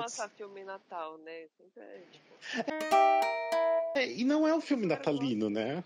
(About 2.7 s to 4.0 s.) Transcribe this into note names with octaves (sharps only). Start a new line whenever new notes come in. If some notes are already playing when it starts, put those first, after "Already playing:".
Already playing: D#4
D#5
G4 E5
A#4
E4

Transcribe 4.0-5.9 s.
é, e não é um filme natalino, né?